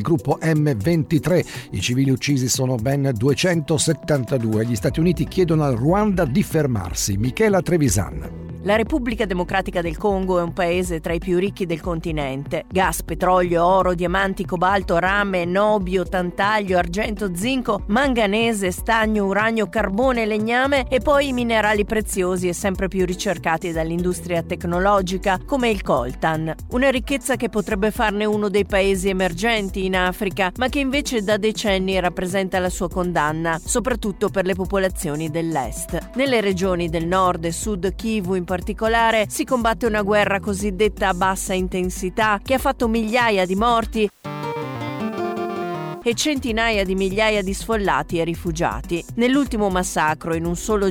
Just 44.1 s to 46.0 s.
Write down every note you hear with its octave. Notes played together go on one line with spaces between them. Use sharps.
D3 G3
A#4
D3
C3 D4
A#2
D4
C3
G3 A3
G3
F4
G3
G3 F4
G3
F4
F3
D#3 G3